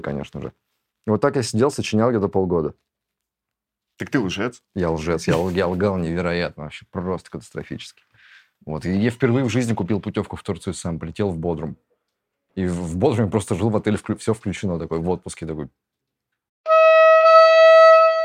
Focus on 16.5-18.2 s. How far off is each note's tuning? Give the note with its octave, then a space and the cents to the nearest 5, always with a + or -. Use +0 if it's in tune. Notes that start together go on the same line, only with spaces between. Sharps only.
E5 -45
E5 -30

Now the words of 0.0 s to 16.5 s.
конечно же. И вот так я сидел, сочинял где-то полгода. Так ты лжец. Я лжец, я, я лгал невероятно, вообще просто катастрофически. Вот. И я впервые в жизни купил путевку в Турцию сам, полетел в Бодрум. И в Бодруме просто жил в отеле, все включено, такой, в отпуске такой.